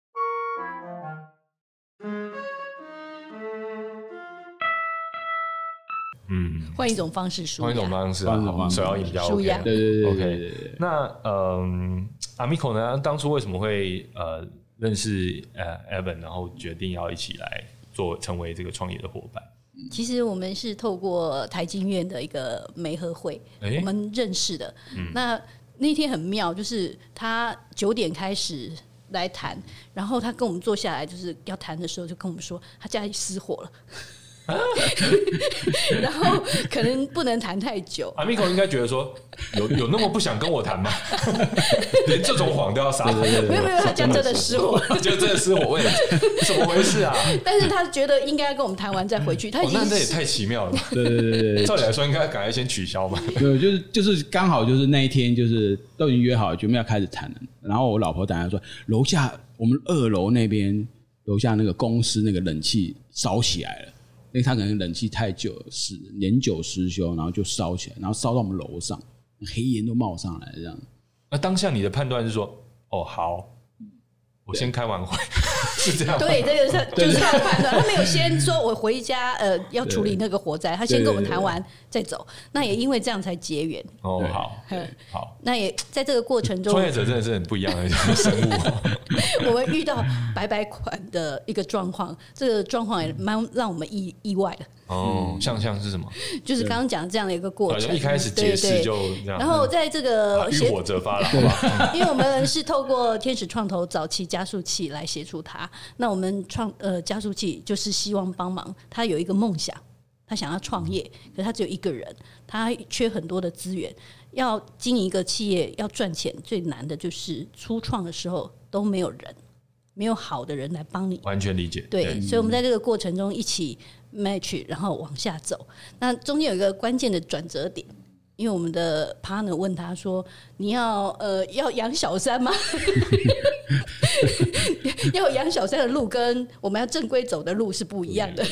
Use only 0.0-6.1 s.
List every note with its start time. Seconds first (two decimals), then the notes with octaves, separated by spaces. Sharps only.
0.16 A#4 C#6
0.56 F3 C4 E4
0.81 F3 A3
1.01 D#3
2.01 G#3
2.35 C#5
2.80 D#4
3.33 A3
4.09 F4
4.61 E5
5.14 E5
5.90 E6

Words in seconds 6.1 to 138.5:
嗯，换一种方式说，换一种方式，手摇饮比较 OK。对对对，OK。那嗯，阿米可呢？当初为什么会呃 认识呃 Evan，然后决定要一起来 做成为这个创业的伙伴？其实我们是透过台经院的一个媒合会，我们认识的。嗯那那天很妙，就是他九点开始来谈，然后他跟我们坐下来就是要谈的时候，就跟我们说他家里失火了。然后可能不能谈太久。阿米克应该觉得说，有有那么不想跟我谈吗？连这种谎都要撒？没有没有，他讲真的失火， 就真的失火，怎么回事啊？但是他觉得应该要跟我们谈完再回去。他已经、哦、那这也太奇妙了。对对对对，照理来说应该赶快先取消吧。对，就是就是刚好就是那一天，就是都已经约好了，准备要开始谈了。然后我老婆打电话说，楼下我们二楼那边楼下那个公司那个冷气烧起来了。因为他可能冷气太久了，是年久失修，然后就烧起来，然后烧到我们楼上，黑烟都冒上来这样。那当下你的判断是说，哦，好，我先开完会。是这样，对，这个是就是他的判断，他没有先说我回家，呃，要处理那个火灾，他先跟我们谈完再走。那也因为这样才结缘。哦，好，好，那也在这个过程中，创业者真的是很不一样的生物。我们遇到白白款的一个状况，这个状况也蛮让我们意意外的。哦，像像是什么？就是刚刚讲的这样的一个过程，一开始解释就这样，然后在这个遇火则发了， 好吧？因为我们是透过天使创投早期加速器来协助他。那我们创呃加速器就是希望帮忙他有一个梦想，他想要创业，可是他只有一个人，他缺很多的资源。要经营一个企业要赚钱，最难的就是初创的时候都没有人，没有好的人来帮你。完全理解。对，对，所以我们在这个过程中一起 match，然后往下走。那中间有一个关键的转折点。因为我们的 partner 问他说：“你要呃要养小三吗？要养小三的路跟我们要正规走的路是不一样的。